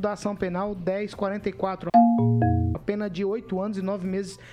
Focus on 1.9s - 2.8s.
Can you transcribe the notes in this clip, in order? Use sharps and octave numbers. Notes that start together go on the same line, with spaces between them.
A#3 F5
A#2
F2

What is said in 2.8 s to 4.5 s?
a pena de 8 anos e 9 meses